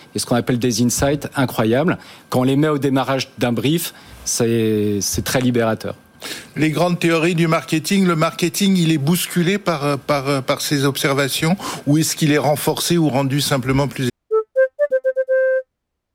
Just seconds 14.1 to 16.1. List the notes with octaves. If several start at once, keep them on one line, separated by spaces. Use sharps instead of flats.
A4
C5
D5
C5
C5
C5
C5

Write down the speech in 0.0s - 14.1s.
et ce qu'on appelle des insights incroyables. Quand on les met au démarrage d'un brief, c'est très libérateur. Les grandes théories du marketing, le marketing, il est bousculé par, par, par ces observations ou est-ce qu'il est renforcé ou rendu simplement plus